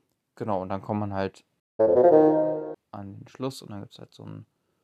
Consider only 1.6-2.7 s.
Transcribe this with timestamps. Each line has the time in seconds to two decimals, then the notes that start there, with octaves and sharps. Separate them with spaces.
1.79 A2
1.87 F2
1.95 B2
2.03 F3
2.11 D#3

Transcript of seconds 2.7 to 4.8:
an den Schluss und dann gibt es halt so einen